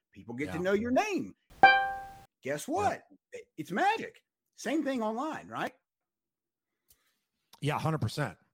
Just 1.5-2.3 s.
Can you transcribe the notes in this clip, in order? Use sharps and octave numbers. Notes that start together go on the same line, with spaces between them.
G5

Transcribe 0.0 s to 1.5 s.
People get yeah. to know your name.